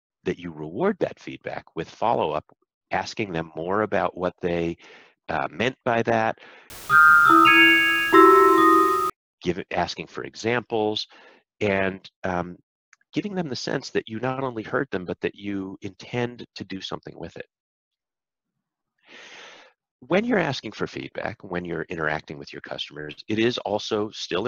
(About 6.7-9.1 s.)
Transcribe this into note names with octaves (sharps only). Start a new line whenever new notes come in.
D#6 F6 G6
E4 D#6 E6
G#6 C#7 D#7 F7
E4 F#4 G4 C6 E6 A#6
D#6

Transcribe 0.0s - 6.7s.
that you reward that feedback with follow up asking them more about what they uh, meant by that,